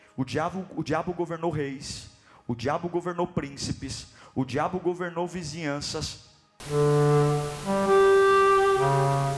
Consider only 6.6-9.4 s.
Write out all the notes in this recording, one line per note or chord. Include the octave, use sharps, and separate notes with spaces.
D3
G3
G4
C#3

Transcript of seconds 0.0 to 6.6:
o diabo, o diabo governou reis, o diabo governou príncipes, o diabo governou vizinhanças,